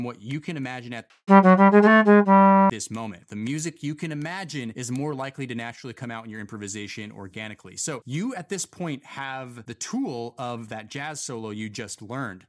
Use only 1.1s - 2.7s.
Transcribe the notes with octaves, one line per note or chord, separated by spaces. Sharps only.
G3
F#3
G3
G#3
G#3
A3
G#3
G3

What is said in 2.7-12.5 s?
this moment. The music you can imagine is more likely to naturally come out in your improvisation organically. So you at this point have the tool of that jazz solo you just learned.